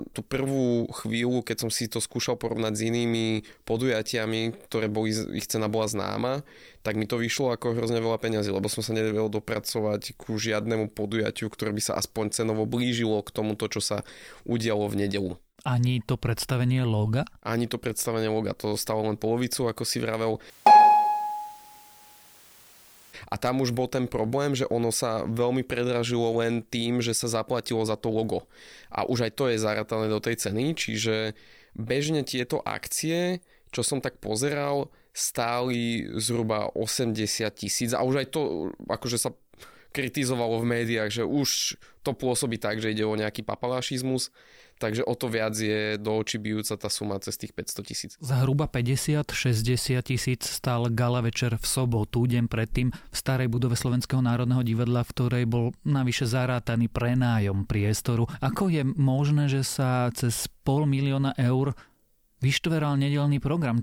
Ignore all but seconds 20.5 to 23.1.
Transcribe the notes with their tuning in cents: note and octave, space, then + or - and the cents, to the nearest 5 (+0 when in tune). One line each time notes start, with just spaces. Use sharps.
G#5 +15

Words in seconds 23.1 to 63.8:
A tam už bol ten problém, že ono sa veľmi predražilo len tým, že sa zaplatilo za to logo. A už aj to je zaratané do tej ceny, čiže bežne tieto akcie, čo som tak pozeral, stáli zhruba 80 tisíc a už aj to akože sa kritizovalo v médiách, že už to pôsobí tak, že ide o nejaký papalášizmus, takže o to viac je do očí bijúca tá suma cez tých 500 tisíc. Zhruba 50-60 tisíc stál gala večer v sobotu, deň predtým v starej budove Slovenského národného divadla, v ktorej bol navyše zarátaný prenájom priestoru. Ako je možné, že sa cez pol milióna eur vyštveral nedelný program.